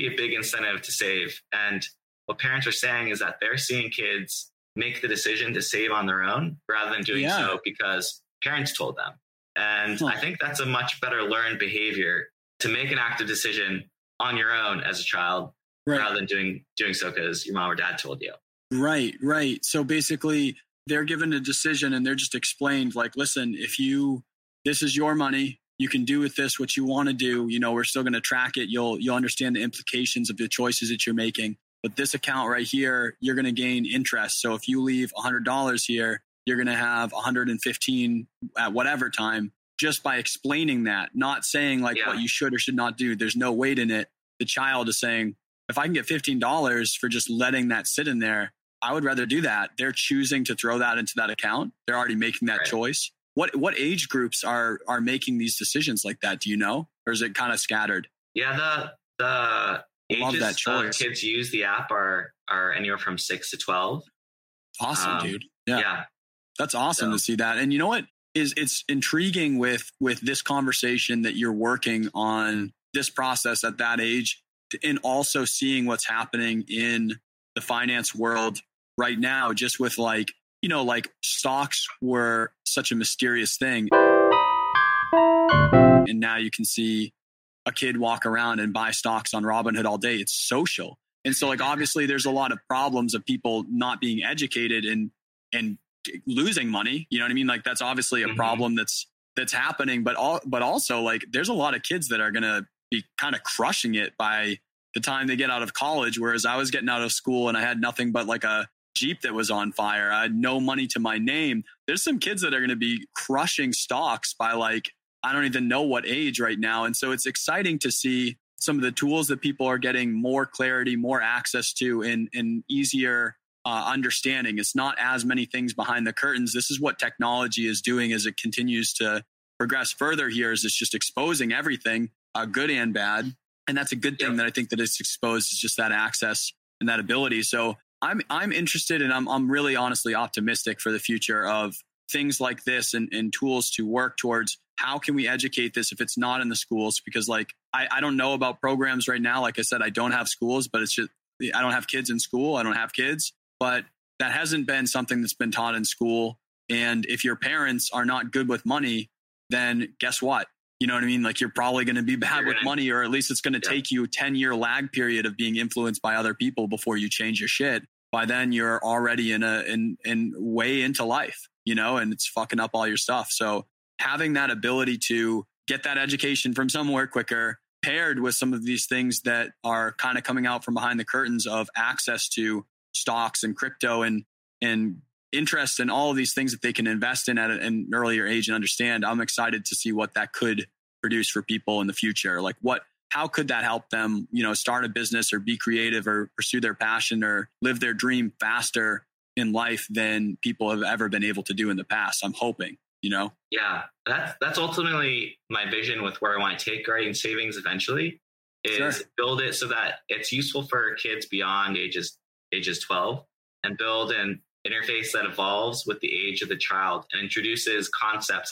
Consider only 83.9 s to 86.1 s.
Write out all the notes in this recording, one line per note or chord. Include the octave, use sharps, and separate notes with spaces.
E4 G4 B4 C5 D5
A#5 B5 D#6
C6 D6 G6 G#6
E4 A#5
G1 D2 D5 C6 C#6 F#6
A#1 C3 C4 F4 E5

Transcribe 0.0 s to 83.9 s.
be a big incentive to save. And what parents are saying is that they're seeing kids make the decision to save on their own rather than doing yeah. so because parents told them. And huh. I think that's a much better learned behavior to make an active decision on your own as a child right. rather than doing doing so because your mom or dad told you. Right, right. So basically they're given a decision and they're just explained like, listen, if you this is your money, you can do with this what you want to do. You know, we're still going to track it. You'll you'll understand the implications of the choices that you're making. But this account right here, you're going to gain interest. So if you leave $100 here, you're going to have 115 at whatever time just by explaining that, not saying like yeah. what you should or should not do. There's no weight in it. The child is saying, if I can get $15 for just letting that sit in there, I would rather do that. They're choosing to throw that into that account. They're already making that right. choice. What what age groups are are making these decisions like that? Do you know, or is it kind of scattered? Yeah, the the ages that kids use the app are are anywhere from six to twelve. Awesome, um, dude. Yeah. yeah. that's awesome so. to see that. And you know what is it's intriguing with with this conversation that you're working on this process at that age, and also seeing what's happening in the finance world right now, just with like you know, like stocks were such a mysterious thing.